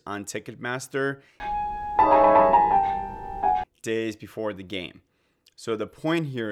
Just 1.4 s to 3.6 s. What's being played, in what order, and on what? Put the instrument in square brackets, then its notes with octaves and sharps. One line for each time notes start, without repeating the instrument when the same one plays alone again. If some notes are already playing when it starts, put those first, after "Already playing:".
Already playing: [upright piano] G#5
[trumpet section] D#4 G#4 C#5 E5 [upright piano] A5 B5
[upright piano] G#5 A#5
A5 B5
A5 B5
G#5 A#5
G5 A5
F#5 G#5